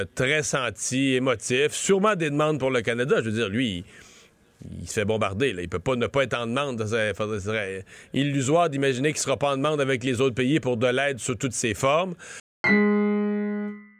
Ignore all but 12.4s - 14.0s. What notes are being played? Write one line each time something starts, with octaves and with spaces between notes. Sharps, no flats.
G#3 B6 C7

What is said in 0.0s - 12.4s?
très senti, émotif. Sûrement des demandes pour le Canada. Je veux dire, lui il se fait bombarder. Là. Il peut pas ne pas être en demande. Ce serait illusoire d'imaginer qu'il sera pas en demande avec les autres pays pour de l'aide sous toutes ses formes.